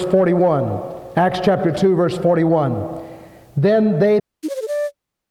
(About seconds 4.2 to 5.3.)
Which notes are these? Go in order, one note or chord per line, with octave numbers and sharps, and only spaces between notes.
D#4
C#5
C5
A4
D5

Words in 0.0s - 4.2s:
41. Acts chapter 2, verse 41. Then they